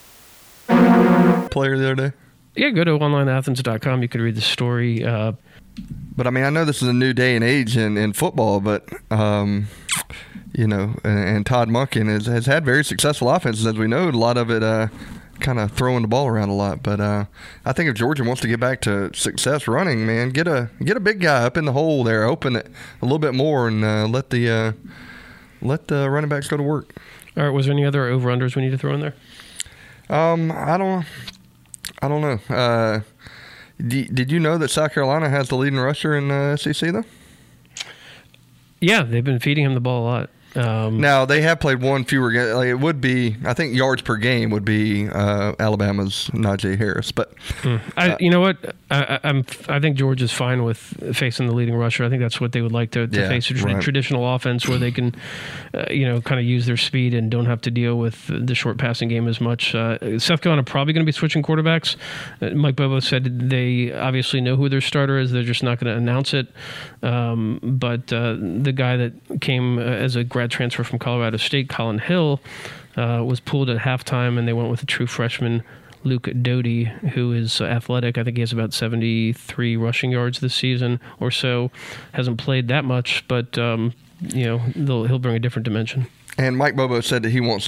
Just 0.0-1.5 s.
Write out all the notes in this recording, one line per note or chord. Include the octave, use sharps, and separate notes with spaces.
F3 F#3 A#3 B3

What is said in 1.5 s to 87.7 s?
player the other day. Yeah, go to onlineathens.com. You could read the story. Uh, But I mean, I know this is a new day and age in, in football, but um, you know, and, and Todd Monken has, has had very successful offenses, as we know. A lot of it uh, kind of throwing the ball around a lot. But uh, I think if Georgia wants to get back to success running, man, get a get a big guy up in the hole there, open it a little bit more, and uh, let the uh, let the running backs go to work. all right, was there any other over unders we need to throw in there? Um, I don't, I don't know. Uh, d- did you know that South Carolina has the leading rusher in uh, SEC though? Yeah, they've been feeding him the ball a lot. Um, Now they have played one fewer. ga- Like it would be, I think yards per game would be uh, Alabama's Najee Harris, but I, you know what? I, I- I'm. I think Georgia's fine with facing the leading rusher. I think that's what they would like to, to Yeah, face a tra- right. traditional offense where they can, uh, you know, kind of use their speed and don't have to deal with the short passing game as much. Uh, South Carolina probably going to be switching quarterbacks. Uh, Mike Bobo said they obviously know who their starter is. They're just not going to announce it. Um, but uh, the guy that came uh, as a grad transfer from Colorado State, Collin Hill, uh, was pulled at halftime, and they went with a true freshman. Luke Doty, who is athletic. I think he has about 73 rushing yards this season or so. Hasn't played that much, but um, you know he'll bring a different dimension. And Mike Bobo said that he wants